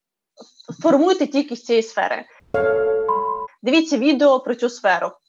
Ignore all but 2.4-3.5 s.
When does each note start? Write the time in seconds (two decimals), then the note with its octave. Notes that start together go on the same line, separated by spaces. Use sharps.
2.54 A4 C#5 F5
3.08 B5 C6